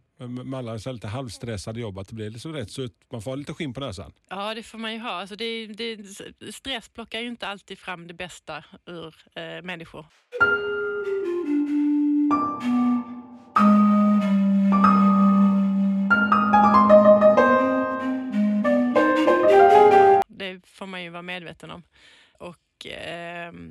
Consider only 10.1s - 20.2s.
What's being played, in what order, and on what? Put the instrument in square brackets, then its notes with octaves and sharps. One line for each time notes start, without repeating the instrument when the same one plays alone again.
[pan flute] B4
[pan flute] G#4 [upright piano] F6
[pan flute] G4
F4
D4
D4
[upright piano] D6
[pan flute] B3
[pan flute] G#3 [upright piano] D#6
[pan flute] G3
[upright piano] D6
D#6
[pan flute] G#3 [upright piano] F6
[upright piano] D#6
G#5
D6
C6
D#5
D#5
D#5
[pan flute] B3 [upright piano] C5
[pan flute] C4
C4
G#3
[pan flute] B3 [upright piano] D5
[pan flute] D#4 [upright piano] C5
[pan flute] D#4
[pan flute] F4 [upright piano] C5
[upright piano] D#5
[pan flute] G4 [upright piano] G5
[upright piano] F5
[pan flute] G#4
[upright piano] G#5
[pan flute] G4 [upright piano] G5